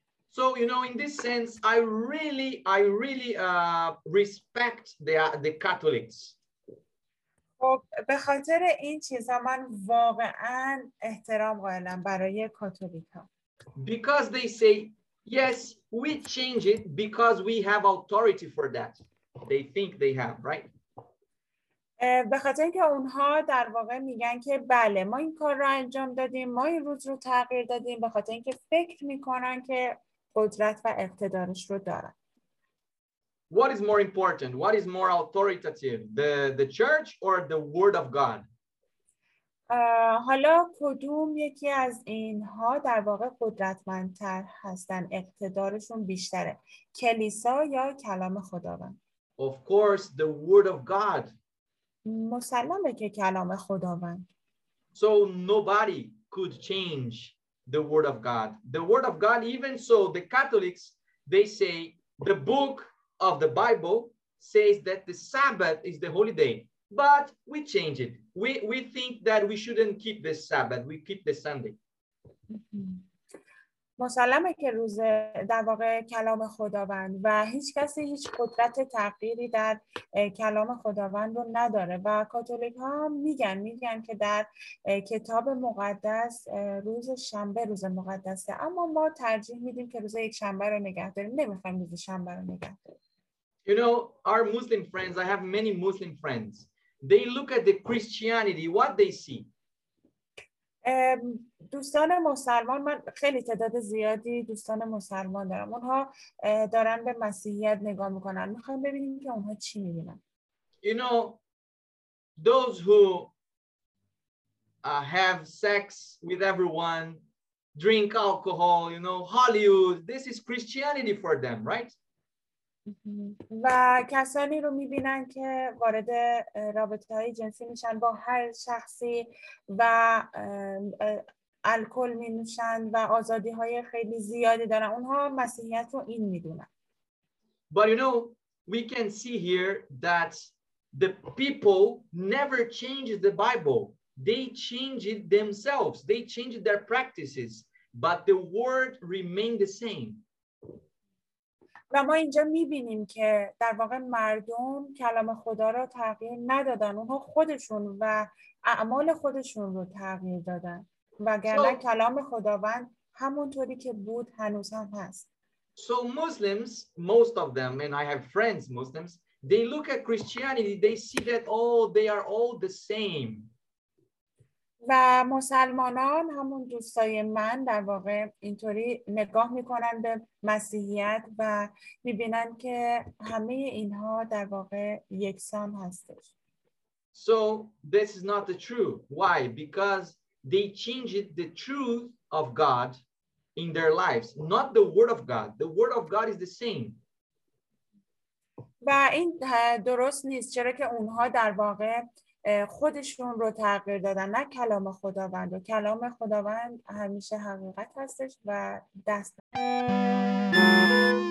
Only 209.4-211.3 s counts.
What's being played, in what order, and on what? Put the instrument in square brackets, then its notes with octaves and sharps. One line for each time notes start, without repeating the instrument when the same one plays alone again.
[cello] B3 [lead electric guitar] G5
[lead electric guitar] G3
[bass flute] F#3 [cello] G#3 A#3 [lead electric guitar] F4 [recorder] A6
[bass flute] B4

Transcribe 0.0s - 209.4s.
So, you know, in this sense, I really, I really uh, respect the, the Catholics. خب به خاطر این چیزها من واقعا احترام قائلم برای کاتولیک ها. because they say, yes, we change it because we have authority for that. They think they have, right? اه، به خاطر اینکه اونها در واقع میگن که بله ما این کار رو انجام دادیم ما این روز رو تغییر دادیم به خاطر اینکه فکر میکنن که قدرت و اقتدارش رو دارن What is more important? What is more authoritative, the, the church or the word of God? حالا کدوم یکی از اینها در واقع قدرتمندتر هستن اقتدارشون بیشتره کلیسا یا کلام خداوند Of course, the word of God. مسلمه که کلام خداوند So nobody could change the word of God. The word of God, even so, the Catholics, they say the book of the Bible says that the Sabbath is the holy day, but we change it. We, we think that we shouldn't keep the Sabbath, we keep the Sunday. مسلمه که روز در واقع کلام خداوند و هیچ کسی هیچ قدرت تغییری در اه، کلام خداوند رو نداره و کاتولیک ها هم میگن میگن که در اه، کتاب مقدس اه، روز شنبه روز مقدسه اما ما ترجیح میدیم که روز یک شنبه رو نگه داریم نمی‌خوایم روز شنبه رو نگه داریم You know, our Muslim friends, I have many Muslim friends. They look at the Christianity, what they see. ام، دوستان مسلمان من خیلی تعداد زیادی دوستان مسلمان دارم اونها اه، دارن به مسیحیت نگاه میکنن میخوایم ببینیم که اونها چی میبینن You know, those who uh, have sex with everyone, drink alcohol, you know, Hollywood, this is Christianity for them, right? و کسانی رو می‌بینن که وارد رابطه های جنسی میشن با هر شخصی و الکل می نوشن و آزادی های خیلی زیادی دارن اونها مسیحیت رو این می‌دونن But you know, we can see here that the people never change the Bible. They change it themselves. They change their practices, but the word remained the same. و ما اینجا می‌بینیم که در واقع مردم کلام خدا رو تغییر ندادن. اونها خودشون و اعمال خودشون رو تغییر دادن. وگرنه So- کلام خداوند همونطوری که بود هنوز هم هست. So Muslims, most of them, and I have friends Muslims, they look at Christianity, they see that oh, they are all the same. و مسلمانان همون دوستای من در واقع اینطوری نگاه می‌کنن به مسیحیت و می‌بینن که همه اینها در واقع یکسان هستش So this is not the truth. Why? Because they changed the truth of God in their lives, not the word of God. The word of God is the same. و این درست نیست چرا که اونها در واقع خودشون رو تغییر دادن نه کلام خداوند و کلام خداوند همیشه حقیقت هستش و دست